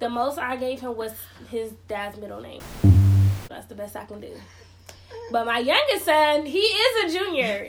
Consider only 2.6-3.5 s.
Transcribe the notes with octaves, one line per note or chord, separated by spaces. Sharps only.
G2
F2
G2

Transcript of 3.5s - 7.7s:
That's the best I can do. But my youngest son, he is a junior.